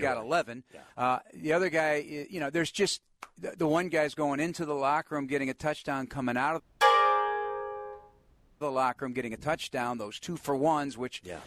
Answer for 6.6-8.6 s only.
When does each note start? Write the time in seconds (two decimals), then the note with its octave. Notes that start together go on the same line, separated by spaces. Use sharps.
6.81 G#4 A#4 C5 D5